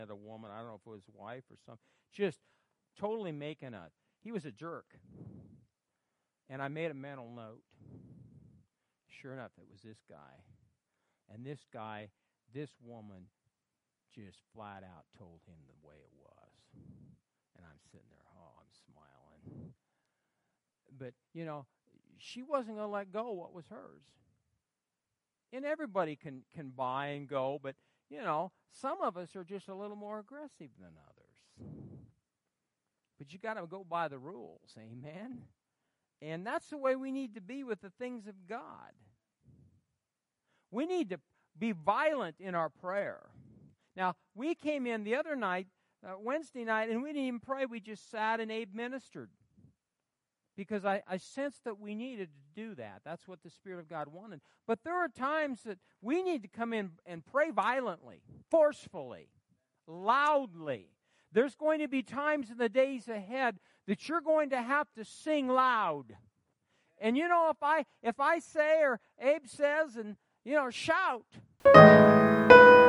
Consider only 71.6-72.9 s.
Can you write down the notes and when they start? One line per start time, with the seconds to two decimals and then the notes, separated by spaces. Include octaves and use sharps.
71.65 C#5
71.74 A2 E3 G#3 D#5
72.50 B4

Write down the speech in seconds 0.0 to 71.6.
at a woman. I don't know if it was his wife or something, just totally making a. He was a jerk. And I made a mental note. Sure enough, it was this guy. And this guy, this woman, just flat out told him the way it was. And I'm sitting there, oh, I'm smiling. But, you know, she wasn't going to let go what was hers. And everybody can, can buy and go, but, you know, some of us are just a little more aggressive than others. But you got to go by the rules, amen? And that's the way we need to be with the things of God. We need to be violent in our prayer. Now, we came in the other night, uh, Wednesday night, and we didn't even pray. We just sat and Abe ministered. Because I, I sensed that we needed to do that. That's what the Spirit of God wanted. But there are times that we need to come in and pray violently, forcefully, loudly. There's going to be times in the days ahead that you're going to have to sing loud. And you know, if I if I say or Abe says and you know, shout,